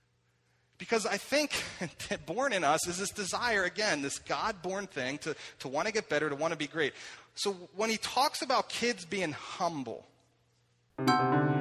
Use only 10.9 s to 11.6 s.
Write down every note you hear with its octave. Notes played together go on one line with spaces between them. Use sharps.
C3
B2 F#5 C6 E6 G6
C3
D3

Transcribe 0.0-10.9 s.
Because I think born in us is this desire, again, this God born thing to, to want to get better, to want to be great. So when he talks about kids being humble,